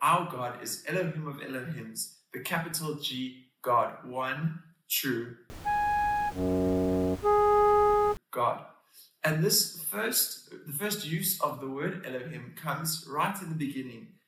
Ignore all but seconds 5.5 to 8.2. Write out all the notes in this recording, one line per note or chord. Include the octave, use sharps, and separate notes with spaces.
G#5
F#2
G#4